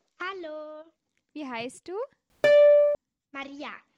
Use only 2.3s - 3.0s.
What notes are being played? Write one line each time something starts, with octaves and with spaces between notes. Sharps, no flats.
D5